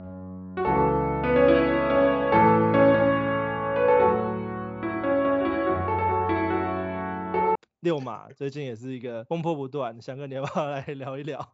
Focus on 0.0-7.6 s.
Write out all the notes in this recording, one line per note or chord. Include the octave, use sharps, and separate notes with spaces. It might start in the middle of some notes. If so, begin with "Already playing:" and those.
Already playing: F#2
F#4
C#2 C#3 E3 A4
B3
C#4
E4
C#4
A2 E3 A4
C#4
C#4
B4
A4
A2 F#3 F#4
E4
C#4
C#4
F#4
E4
F#2 F#3 F#4
A4
A4
F#4
E4
F#4
F#3 A4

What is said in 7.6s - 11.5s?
六马最近也是一个风波不断，想跟你要不要来 聊一聊？